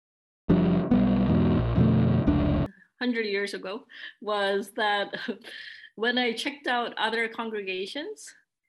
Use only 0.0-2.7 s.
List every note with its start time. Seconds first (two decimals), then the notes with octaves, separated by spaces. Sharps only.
0.49 F#1 F3 G3 D4
0.91 B1 G3 B3
1.28 E2 G#2 B2
1.58 A#1
1.77 F2 B2 D3 A3
2.27 F1 C#2 D4